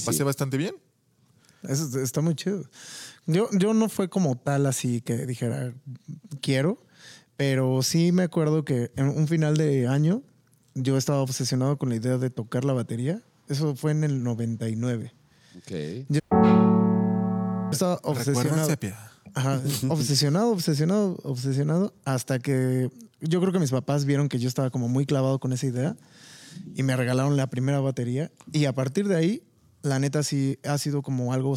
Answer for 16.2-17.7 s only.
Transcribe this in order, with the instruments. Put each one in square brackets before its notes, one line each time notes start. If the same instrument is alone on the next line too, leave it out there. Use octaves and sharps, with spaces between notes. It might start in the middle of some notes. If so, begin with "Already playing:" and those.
[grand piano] A2 F#3 A3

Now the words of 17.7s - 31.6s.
estaba obsesionado. Ajá, obsesionado, obsesionado, obsesionado, hasta que yo creo que mis papás vieron que yo estaba como muy clavado con esa idea y me regalaron la primera batería y a partir de ahí, la neta sí ha sido como algo